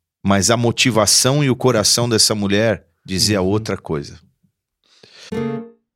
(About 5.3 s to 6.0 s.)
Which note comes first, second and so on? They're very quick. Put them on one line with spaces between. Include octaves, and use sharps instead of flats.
A3 A#3 C#3